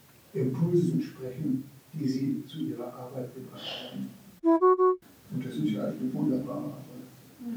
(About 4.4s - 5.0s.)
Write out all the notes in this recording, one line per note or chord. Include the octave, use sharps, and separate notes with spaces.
E4
F#4
F#4